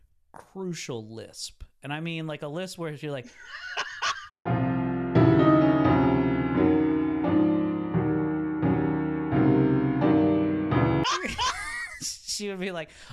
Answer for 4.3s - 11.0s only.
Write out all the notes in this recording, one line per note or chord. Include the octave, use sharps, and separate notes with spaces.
C2 C3 F3 F4
D#2 C#3 F#3 E4
D#4
C#4
D2 C3 F3 C#4
F#2 D#3 F#3
G#2 F3 D4
D#2 D#3 F#3
D#2 D#3 F#3 C#4
C#2 C3 D#3 F#3
G2 D#3 F#3 D4
D2 C#3 E3